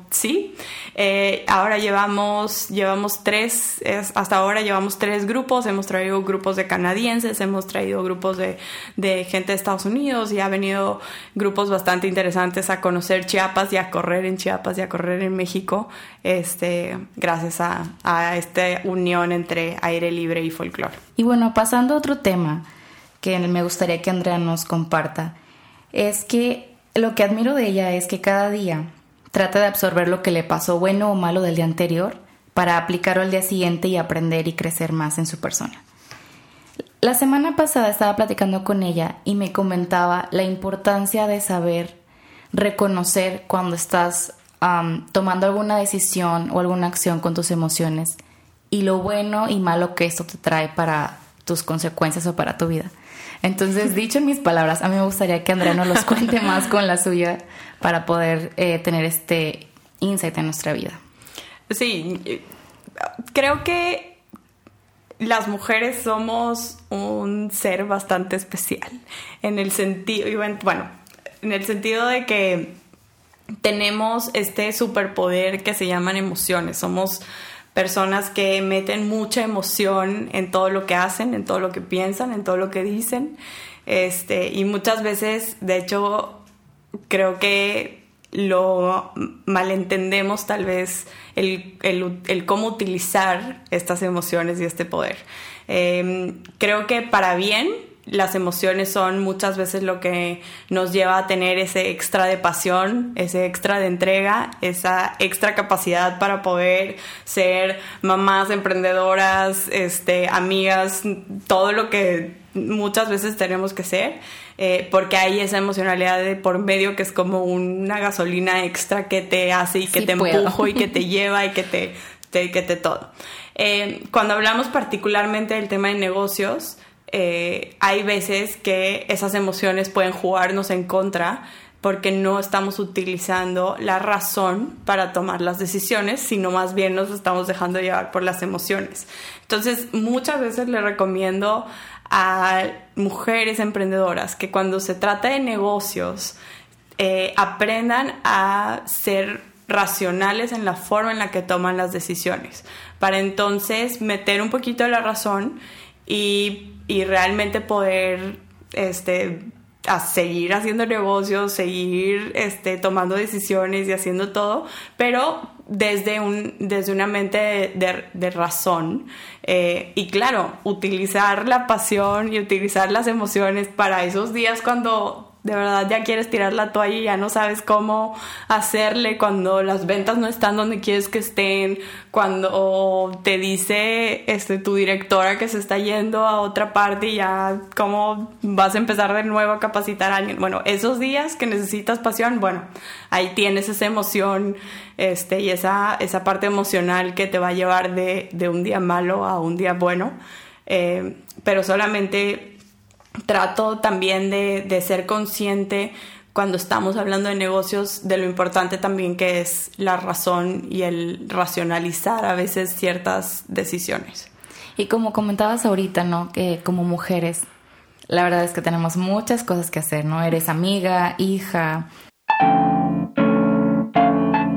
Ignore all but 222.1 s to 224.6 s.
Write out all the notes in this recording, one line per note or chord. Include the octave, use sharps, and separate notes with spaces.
A5
F2 D3 A3 C#4 G5
F2 D3 A3 C#4
F2 D3 A3 C#4 F5
A5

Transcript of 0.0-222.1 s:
sí. Eh, ahora llevamos, llevamos tres, hasta ahora llevamos tres grupos, hemos traído grupos de canadienses, hemos traído grupos de, de, gente de Estados Unidos y ha venido grupos bastante interesantes a conocer Chiapas y a correr en Chiapas y a correr en México, este, gracias a, a esta unión entre aire libre y folclore. Y bueno, pasando a otro tema que me gustaría que Andrea nos comparta, es que lo que admiro de ella es que cada día trata de absorber lo que le pasó bueno o malo del día anterior para aplicarlo al día siguiente y aprender y crecer más en su persona. La semana pasada estaba platicando con ella y me comentaba la importancia de saber reconocer cuando estás tomando alguna decisión o alguna acción con tus emociones y lo bueno y malo que esto te trae para tus consecuencias o para tu vida. Entonces, dicho en mis palabras, a mí me gustaría que Andrea nos los cuente más con la suya para poder eh, tener este insight en nuestra vida. Sí, creo que las mujeres somos un ser bastante especial en el sentido, bueno, en el sentido de que tenemos este superpoder que se llaman emociones. Somos personas que meten mucha emoción en todo lo que hacen, en todo lo que piensan, en todo lo que dicen. Este, y muchas veces, de hecho, creo que lo malentendemos tal vez el, el, cómo utilizar estas emociones y este poder. Em, creo que para bien las emociones son muchas veces lo que nos lleva a tener ese extra de pasión, ese extra de entrega, esa extra capacidad para poder ser mamás, emprendedoras, este, amigas, todo lo que muchas veces tenemos que ser, eh, porque hay esa emocionalidad de por medio que es como una gasolina extra que te hace y que te empujo y que te lleva y que te, que te todo. Eh, cuando hablamos particularmente del tema de negocios, eh, hay veces que esas emociones pueden jugarnos en contra porque no estamos utilizando la razón para tomar las decisiones, sino más bien nos estamos dejando llevar por las emociones. Entonces, muchas veces le recomiendo a mujeres emprendedoras que cuando se trata de negocios, eh, aprendan a ser racionales en la forma en la que toman las decisiones, para entonces meter un poquito la razón y y realmente poder este, seguir haciendo negocios, seguir este, tomando decisiones y haciendo todo, pero desde, un, desde una mente de, razón. Eh, y claro, utilizar la pasión y utilizar las emociones para esos días cuando de verdad ya quieres tirar la toalla y ya no sabes cómo hacerle cuando las ventas no están donde quieres que estén, cuando te dice este tu directora que se está yendo a otra parte y ya cómo vas a empezar de nuevo a capacitar a alguien. Bueno, esos días que necesitas pasión, bueno, ahí tienes esa emoción este y esa esa parte emocional que te va a llevar de, de un día malo a un día bueno. Eh, pero solamente trato también de, ser consciente cuando estamos hablando de negocios de lo importante también que es la razón y el racionalizar a veces ciertas decisiones. Y como comentabas ahorita, ¿no? Que como mujeres, la verdad es que tenemos muchas cosas que hacer, ¿no? Eres amiga, hija,